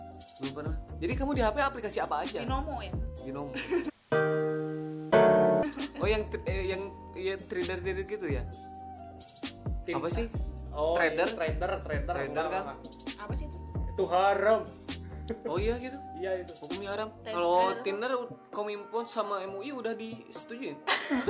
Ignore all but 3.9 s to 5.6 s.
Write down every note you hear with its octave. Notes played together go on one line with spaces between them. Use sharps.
D#3 G4
D3 D#3 F#3 A3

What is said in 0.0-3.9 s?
Belum pernah. Jadi kamu di HP aplikasi apa aja? Binomo ya. Binomo